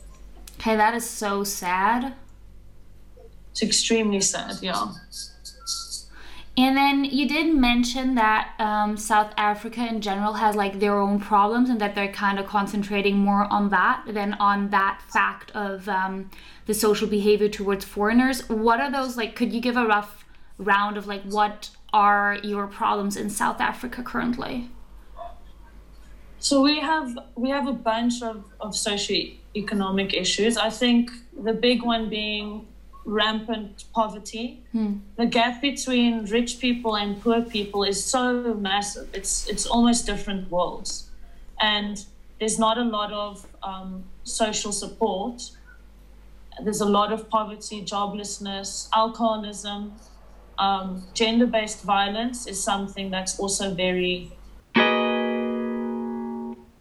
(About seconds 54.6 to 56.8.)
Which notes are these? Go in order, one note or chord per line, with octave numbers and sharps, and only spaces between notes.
A#3 F#4 G#4 B4 D#5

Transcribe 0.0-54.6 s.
Okay, that is so sad. It's extremely sad, yeah. And then you did mention that um, South Africa in general has like their own problems and that they're kind of concentrating more on that than on that fact of um, the social behavior towards foreigners. What are those like? Could you give a rough round of like what are your problems in South Africa currently? So we have we have a bunch of, of socio-economic issues. I think the big one being rampant poverty. The gap between rich people and poor people is so massive. It's it's almost different worlds, and there's not a lot of um, social support. There's a lot of poverty, joblessness, alcoholism, um, gender-based violence is something that's also very,